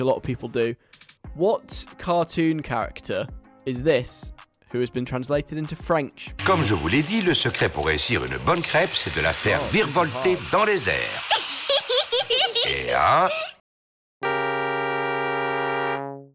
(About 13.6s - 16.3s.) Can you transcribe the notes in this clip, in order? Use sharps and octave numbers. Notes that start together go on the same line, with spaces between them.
C#3 G4 A#4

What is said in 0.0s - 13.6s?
A lot of people do. What cartoon character is this who has been translated into French? Comme je vous l'ai dit, le secret pour réussir une bonne crêpe, c'est de la faire virevolter dans les airs. Et un,